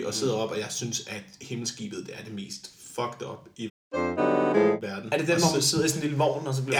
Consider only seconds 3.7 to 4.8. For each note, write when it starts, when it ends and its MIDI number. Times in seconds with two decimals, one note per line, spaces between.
3.94 4.11 41
3.94 4.11 62
3.94 4.11 72
4.17 4.51 50
4.17 4.51 54
4.17 4.51 55
4.17 4.51 59
4.17 4.51 63
4.54 4.72 45
4.54 4.72 52
4.54 4.72 53
4.54 4.72 56